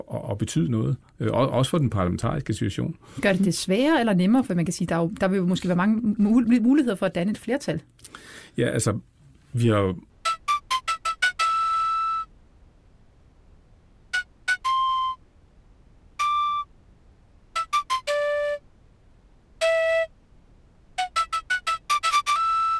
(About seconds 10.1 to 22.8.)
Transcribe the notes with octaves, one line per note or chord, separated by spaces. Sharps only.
E6
D6
C6
E6
E6
F#6
E6
F#6
F#6
C6
D6
E6
D6
C6
D5
E5
F#5
E6
E6
F#6
E6
D6
E6
D6
D6
E6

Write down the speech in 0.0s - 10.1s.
at, at betyde noget, øh, også for den parlamentariske situation. Gør det det sværere eller nemmere? For man kan sige, der, jo, der vil jo måske være mange muligheder for at danne et flertal. Ja, altså vi har